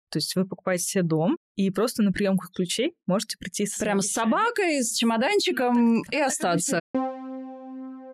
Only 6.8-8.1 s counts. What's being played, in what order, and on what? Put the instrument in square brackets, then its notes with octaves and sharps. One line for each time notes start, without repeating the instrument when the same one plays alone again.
[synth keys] C4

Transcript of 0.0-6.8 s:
То есть вы покупаете себе дом, и просто на приемку ключей можете прийти со Прям с собакой, с чемоданчиком и вещами. остаться.